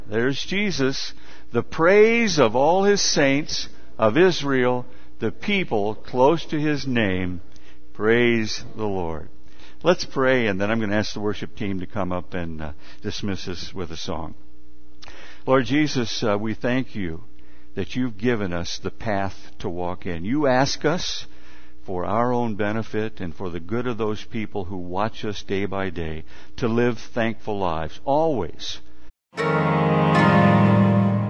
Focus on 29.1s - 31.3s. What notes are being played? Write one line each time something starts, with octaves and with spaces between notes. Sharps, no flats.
F2 D#3 G#3 A3 C#4 A#4
A2 G3 D#4 F4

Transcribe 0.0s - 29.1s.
There's Jesus. The praise of all His saints of Israel, the people close to His name. Praise the Lord. Let's pray and then I'm going to ask the worship team to come up and uh, dismiss us with a song. Lord Jesus, uh, we thank you that you've given us the path to walk in. You ask us for our own benefit and for the good of those people who watch us day by day to live thankful lives, always,